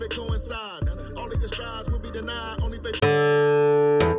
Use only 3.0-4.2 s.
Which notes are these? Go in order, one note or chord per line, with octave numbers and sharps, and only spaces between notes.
D3
E2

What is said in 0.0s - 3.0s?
it coincides. All of your strides will be denied, only faith